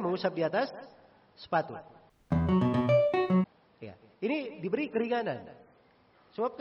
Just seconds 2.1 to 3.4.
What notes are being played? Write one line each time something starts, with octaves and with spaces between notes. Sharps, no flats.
E2
F#3
B2
B2
D5
F#4
F#3